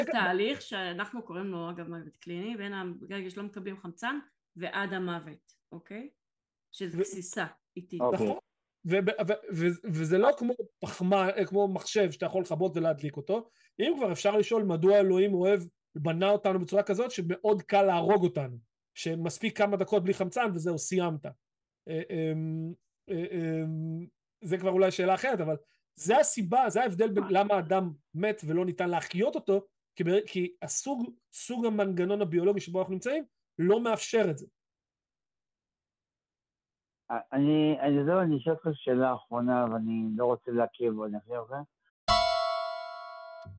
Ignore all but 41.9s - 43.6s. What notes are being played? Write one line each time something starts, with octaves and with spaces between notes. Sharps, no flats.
E5 F5 B5 C#6